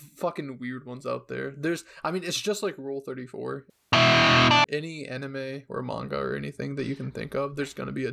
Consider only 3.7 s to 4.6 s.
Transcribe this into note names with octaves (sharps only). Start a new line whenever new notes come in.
B2 E4
D4